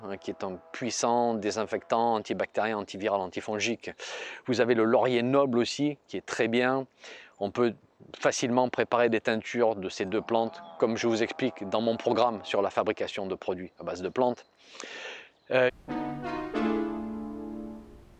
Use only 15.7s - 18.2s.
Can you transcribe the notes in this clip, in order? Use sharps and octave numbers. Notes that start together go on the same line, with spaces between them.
D3 B3 D#4
D#4 F4 F#4
A3 D4 E4 F4 G#4 A4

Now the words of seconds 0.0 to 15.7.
hein, qui est un puissant désinfectant antibactérien, antiviral, antifongique. Vous avez le laurier noble aussi qui est très bien. On peut facilement préparer des teintures de ces deux plantes comme je vous explique dans mon programme sur la fabrication de produits à base de plantes. Euh,